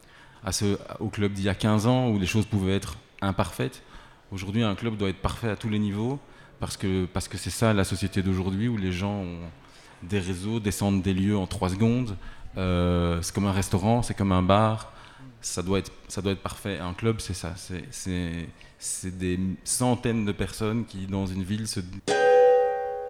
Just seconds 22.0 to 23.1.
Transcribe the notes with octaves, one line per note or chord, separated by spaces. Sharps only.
G#4 B4 C#5 D#5 F5 G5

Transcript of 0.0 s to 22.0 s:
à ce, au club d'il y a 15 ans où les choses pouvaient être imparfaites. Aujourd'hui, un club doit être parfait à tous les niveaux parce que parce que c'est ça la société d'aujourd'hui où les gens ont des réseaux, descendent des lieux en 3 secondes. c'est comme un restaurant, c'est comme un bar. Ça doit être, parfait. Un club, c'est ça. C'est des centaines de personnes qui, dans une ville, se